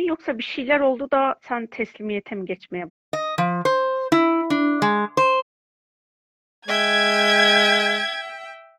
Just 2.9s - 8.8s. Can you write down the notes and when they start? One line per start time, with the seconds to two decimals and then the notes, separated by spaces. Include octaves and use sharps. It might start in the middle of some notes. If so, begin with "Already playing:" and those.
3.13 D#5
3.38 F3
3.65 C5
4.12 E4
4.50 D4
4.82 G#3
5.17 C5
6.68 G#3 E5 G5 G#6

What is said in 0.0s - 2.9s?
yoksa bir şeyler oldu da sen teslimiyete mi geçmeye